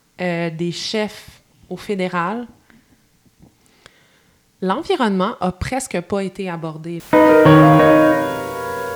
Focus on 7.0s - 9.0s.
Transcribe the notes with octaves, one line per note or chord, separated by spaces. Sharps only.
D#4 B4
A#4
D#3 C#5
F5
D#4 C#5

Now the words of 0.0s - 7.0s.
euh, des chefs au fédéral. L'environnement a presque pas été abordé.